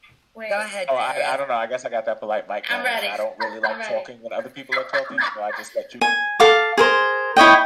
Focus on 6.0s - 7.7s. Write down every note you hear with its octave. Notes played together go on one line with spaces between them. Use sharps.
G#5
A4 F5 D6
G#4 A#4 C5
E4 C#5 D#5 G5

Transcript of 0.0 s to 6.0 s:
Wait, Go ahead. Oh, I, I don't know. I guess I got that polite mic. I'm ready. I don't really like talking when other people are talking, so I just let you